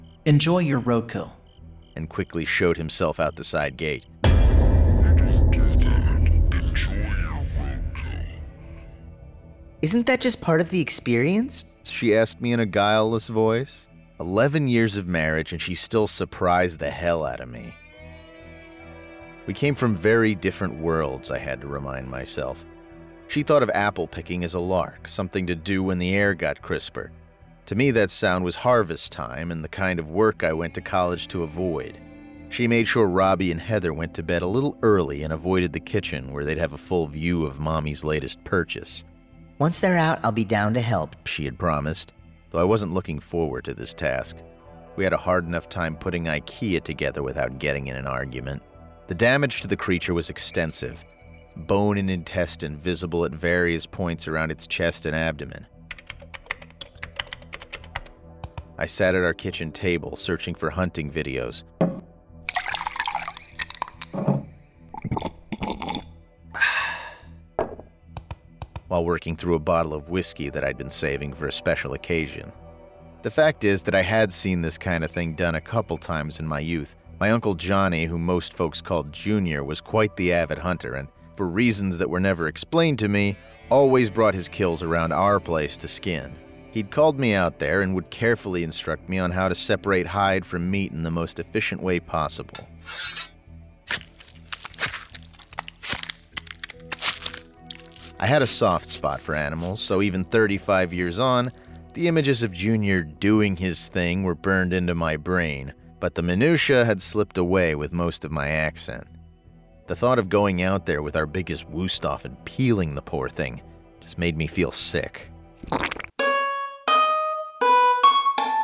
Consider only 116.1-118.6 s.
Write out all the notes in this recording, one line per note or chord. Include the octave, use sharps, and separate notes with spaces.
C#5
D#5
B4
C#6
A5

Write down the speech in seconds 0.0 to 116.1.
Enjoy your roadkill. and quickly showed himself out the side gate. Isn't that just part of the experience? She asked me in a guileless voice. Eleven years of marriage, and she still surprised the hell out of me. We came from very different worlds, I had to remind myself. She thought of apple picking as a lark, something to do when the air got crisper. To me, that sound was harvest time and the kind of work I went to college to avoid. She made sure Robbie and Heather went to bed a little early and avoided the kitchen where they'd have a full view of Mommy's latest purchase. Once they're out, I'll be down to help. she had promised, though I wasn't looking forward to this task. We had a hard enough time putting IKEA together without getting in an argument. The damage to the creature was extensive bone and intestine visible at various points around its chest and abdomen. I sat at our kitchen table searching for hunting videos. while working through a bottle of whiskey that I'd been saving for a special occasion. The fact is that I had seen this kind of thing done a couple times in my youth. My uncle Johnny, who most folks called Junior, was quite the avid hunter and, for reasons that were never explained to me, always brought his kills around our place to skin. He'd called me out there and would carefully instruct me on how to separate hide from meat in the most efficient way possible. I had a soft spot for animals, so even 35 years on, the images of Junior doing his thing were burned into my brain, but the minutiae had slipped away with most of my accent. The thought of going out there with our biggest Wusthof and peeling the poor thing just made me feel sick.